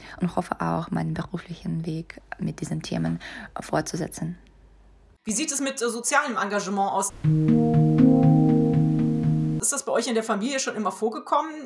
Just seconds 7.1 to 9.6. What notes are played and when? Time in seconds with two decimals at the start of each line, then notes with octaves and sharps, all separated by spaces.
7.24 D#3
7.48 A#3
7.74 D#3
7.98 A#3 C4
8.23 D#3
8.49 A#3
8.74 D#3
8.99 A#3
9.23 D#3